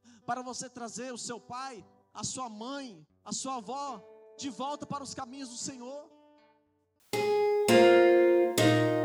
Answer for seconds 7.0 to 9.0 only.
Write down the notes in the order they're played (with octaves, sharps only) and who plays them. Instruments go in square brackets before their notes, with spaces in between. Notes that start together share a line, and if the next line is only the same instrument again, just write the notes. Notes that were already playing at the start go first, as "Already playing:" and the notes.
[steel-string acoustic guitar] G#4
A#3 F4 C5
A#2 D#4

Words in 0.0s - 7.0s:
para você trazer o seu pai, a sua mãe, a sua avó de volta para os caminhos do Senhor.